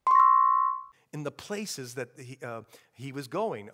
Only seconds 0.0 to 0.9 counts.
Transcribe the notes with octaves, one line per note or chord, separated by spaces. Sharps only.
C6 C#6 E6 A#6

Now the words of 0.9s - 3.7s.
in the places that he, uh, he was going.